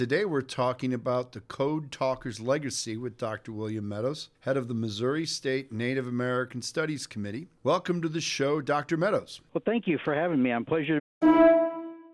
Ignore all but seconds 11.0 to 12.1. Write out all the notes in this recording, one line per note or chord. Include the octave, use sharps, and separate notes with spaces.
E4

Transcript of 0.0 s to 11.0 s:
today we're talking about the Code Talkers legacy with Dr. William Meadows, head of the Missouri State Native American Studies Committee. Welcome to the show, Dr. Meadows. Well, thank you for having me. I'm pleasure to